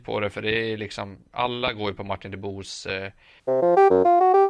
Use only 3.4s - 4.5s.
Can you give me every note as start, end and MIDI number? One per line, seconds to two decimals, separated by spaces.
3.48 3.60 48
3.62 3.75 53
3.77 3.89 67
3.90 4.00 42
4.05 4.18 65
4.21 4.31 66
4.34 4.45 67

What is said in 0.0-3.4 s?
på det för det är liksom alla går ju på Martin de Boos eh,